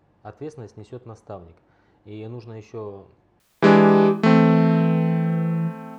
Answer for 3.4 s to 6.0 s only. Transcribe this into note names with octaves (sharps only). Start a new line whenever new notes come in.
E3 G#3 D4 G4
E3 A3 C4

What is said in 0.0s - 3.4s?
Ответственность несет наставник. И нужно еще